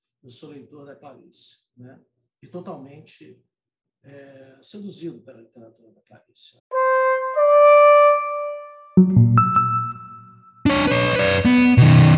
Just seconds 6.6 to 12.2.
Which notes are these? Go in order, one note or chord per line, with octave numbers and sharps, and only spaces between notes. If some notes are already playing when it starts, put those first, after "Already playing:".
C5
D5
F#3
A#2
E6
E6
D4 C#5
B4 C#5
B4 D5
B3
B2 D#3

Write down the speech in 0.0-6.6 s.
eu sou leitor da Clarice, né, e totalmente é, seduzido pela literatura da Clarice.